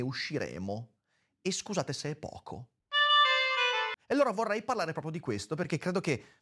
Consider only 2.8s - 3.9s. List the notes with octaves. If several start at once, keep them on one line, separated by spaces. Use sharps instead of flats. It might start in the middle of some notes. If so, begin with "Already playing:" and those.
D5
D5
C5
B4
A4